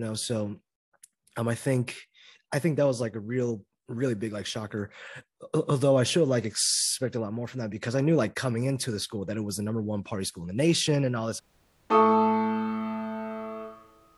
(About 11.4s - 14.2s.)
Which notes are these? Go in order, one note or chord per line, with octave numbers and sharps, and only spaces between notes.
A2 A4 C#6 D#6